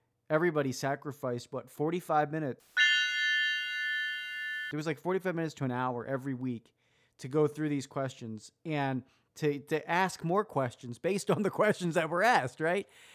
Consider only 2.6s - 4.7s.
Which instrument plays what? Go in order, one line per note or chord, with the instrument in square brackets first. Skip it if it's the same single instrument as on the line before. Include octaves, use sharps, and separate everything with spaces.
[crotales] F#6 A6 C7 F7 G7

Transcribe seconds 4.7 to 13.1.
There was like 45 minutes to an hour every week to go through these questions and to to ask more questions based on the questions that were asked, right?